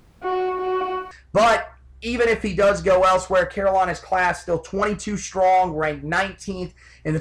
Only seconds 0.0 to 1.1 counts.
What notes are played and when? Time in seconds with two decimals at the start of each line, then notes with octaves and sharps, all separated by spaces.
0.23 F#4
0.60 F#4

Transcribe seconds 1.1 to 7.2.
but even if he does go elsewhere, Carolina's class still 22 strong, ranked 19th in the